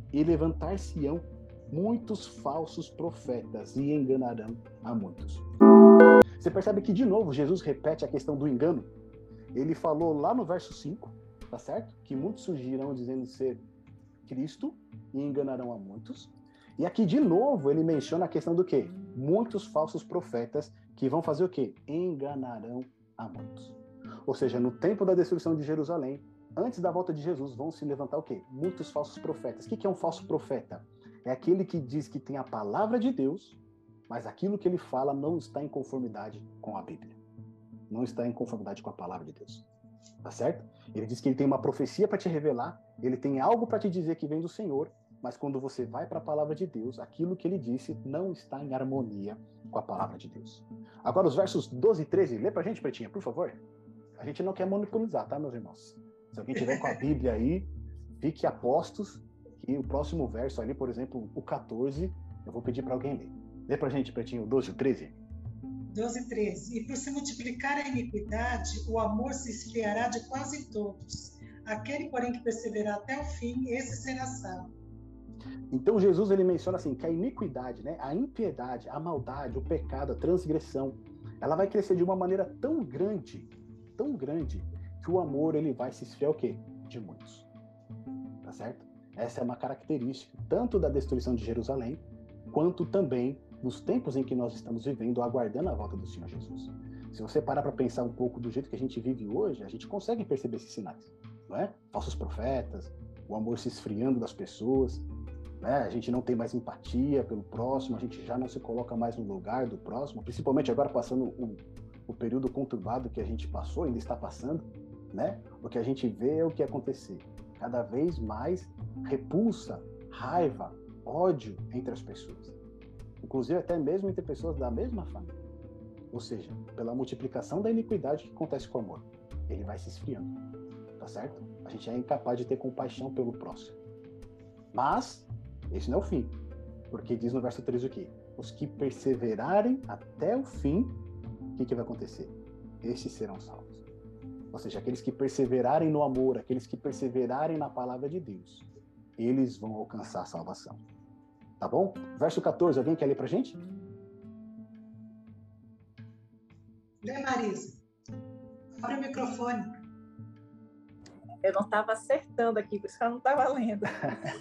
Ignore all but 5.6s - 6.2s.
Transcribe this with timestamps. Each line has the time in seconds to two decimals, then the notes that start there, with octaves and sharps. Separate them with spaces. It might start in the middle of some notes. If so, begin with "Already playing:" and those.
Already playing: A3 C#4 E4 G4
6.00 B4